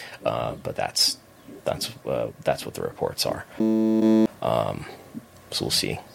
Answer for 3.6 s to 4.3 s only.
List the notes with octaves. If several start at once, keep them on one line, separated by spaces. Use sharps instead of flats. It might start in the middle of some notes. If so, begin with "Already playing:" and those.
Already playing: A2
A2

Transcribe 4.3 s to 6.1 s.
Um, so we'll see.